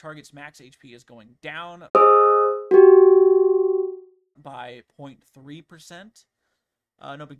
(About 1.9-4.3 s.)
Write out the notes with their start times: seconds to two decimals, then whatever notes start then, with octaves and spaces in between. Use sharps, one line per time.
1.95 G#4 C5 D#5 D#6 E6
2.71 F#4 G4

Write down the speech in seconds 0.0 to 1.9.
target's max HP is going down